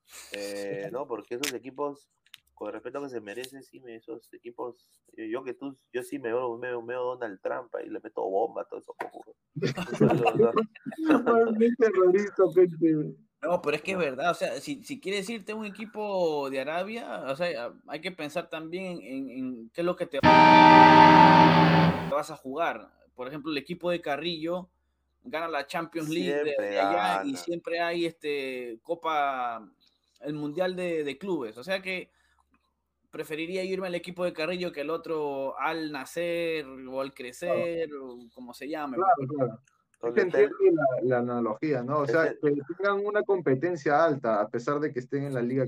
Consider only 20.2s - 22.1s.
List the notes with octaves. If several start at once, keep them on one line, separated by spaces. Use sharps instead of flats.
E2 D#4 G4 A5